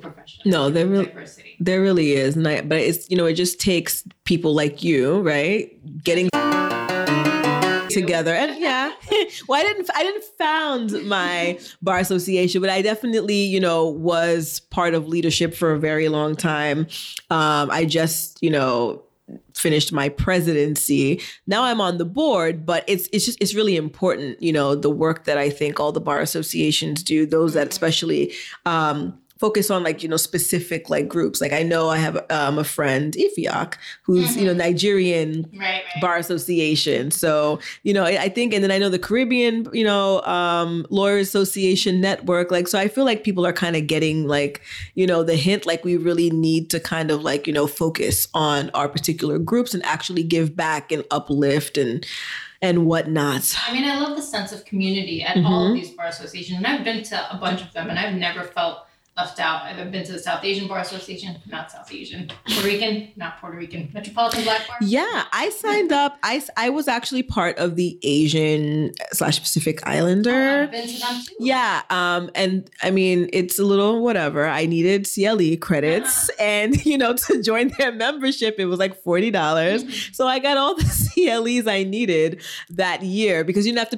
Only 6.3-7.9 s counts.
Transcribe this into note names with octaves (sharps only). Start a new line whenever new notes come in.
A#2 D4
F#3
A#2
F#3
D3 D#4
F#3 D#4
D3 B3
F#3 F#4